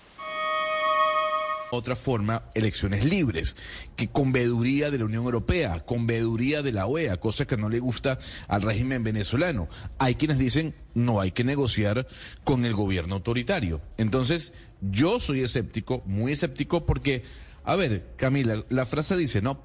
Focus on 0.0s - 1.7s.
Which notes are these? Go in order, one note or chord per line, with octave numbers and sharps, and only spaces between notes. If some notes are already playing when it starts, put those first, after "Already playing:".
D#5 C#6